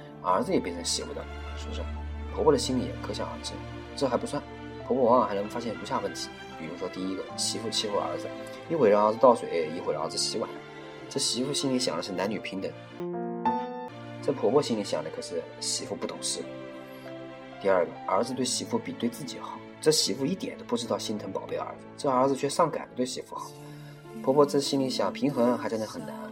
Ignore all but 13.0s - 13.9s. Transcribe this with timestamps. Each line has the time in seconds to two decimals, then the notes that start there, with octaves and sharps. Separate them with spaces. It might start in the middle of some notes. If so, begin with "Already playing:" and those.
Already playing: F3
13.13 A#3
13.45 B3 A5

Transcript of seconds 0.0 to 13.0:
儿子也变成媳妇的了，是不是？婆婆的心里也可想而知。这还不算，婆婆往往还能发现如下问题：比如说，第一个，媳妇欺负儿子，一会让儿子倒水，一会让儿子洗碗，这媳妇心里想的是男女平等，